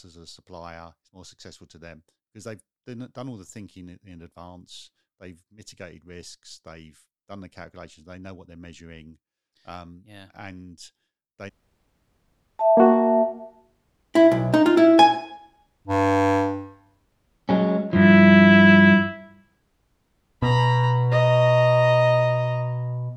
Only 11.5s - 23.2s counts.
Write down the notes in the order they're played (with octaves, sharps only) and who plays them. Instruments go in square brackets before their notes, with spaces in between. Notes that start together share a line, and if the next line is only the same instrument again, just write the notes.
[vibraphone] E5 A5
[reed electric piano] A#3 F#4
[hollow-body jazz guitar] E4
B1
D#4
F4
E4
G#5
[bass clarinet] G2
[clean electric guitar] F#3 G#3 C#4
[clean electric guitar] G2 F3 [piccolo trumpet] E4
[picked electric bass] B2 [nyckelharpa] A#5 B5
[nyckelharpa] D#5 A#5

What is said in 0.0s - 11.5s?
as a supplier. It's more successful to them because they've done, all the thinking in, advance. They've mitigated risks. They've done the calculations. They know what they're measuring. Um, yeah, and they